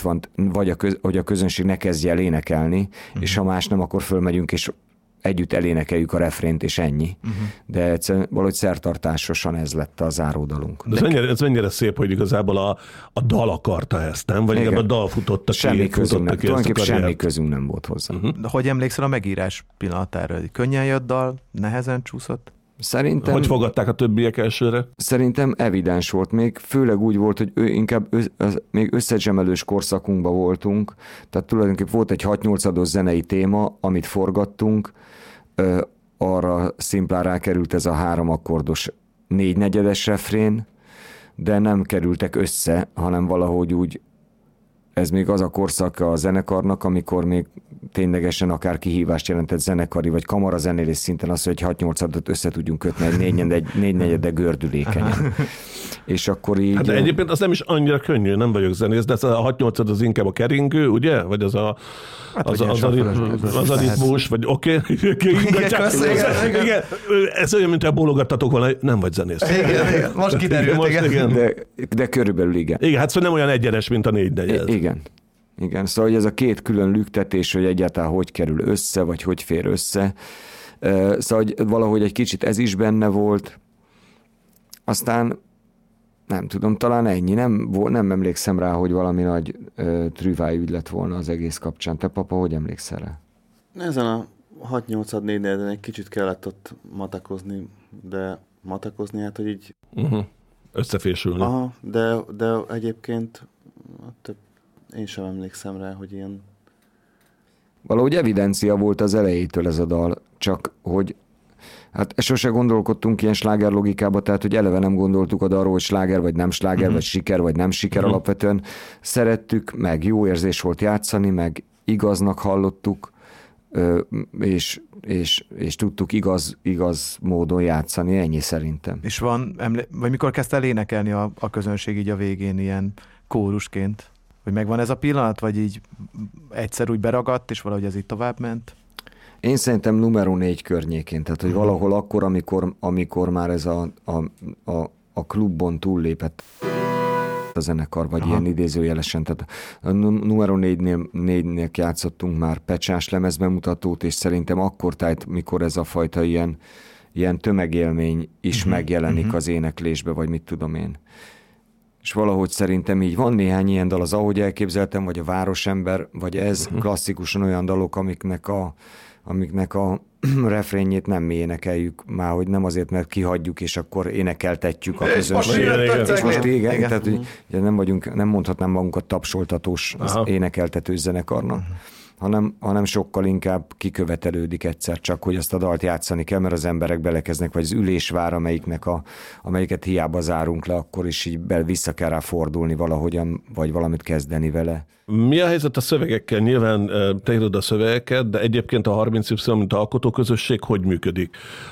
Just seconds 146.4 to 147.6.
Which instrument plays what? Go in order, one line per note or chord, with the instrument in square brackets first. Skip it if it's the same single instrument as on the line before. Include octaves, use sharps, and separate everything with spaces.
[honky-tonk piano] B2 E3 G3 [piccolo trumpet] B4